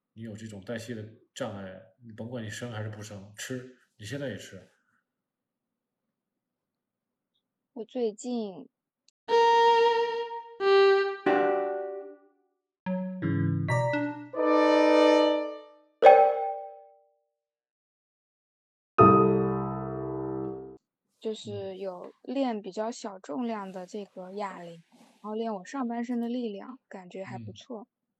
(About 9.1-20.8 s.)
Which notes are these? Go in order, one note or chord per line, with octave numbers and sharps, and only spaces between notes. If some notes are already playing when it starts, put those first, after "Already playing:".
A#4
G4
D4 F#4 G4
F#3
G#2 C#3 E3
B2 D5 A#5 B6
D4
D#4 A4 B4 D5
A#4 C5 D5 G5
C2 A4 D#6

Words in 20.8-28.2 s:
就是有练比较小重量的这个哑铃，然后练我上半身的力量，感觉还不错。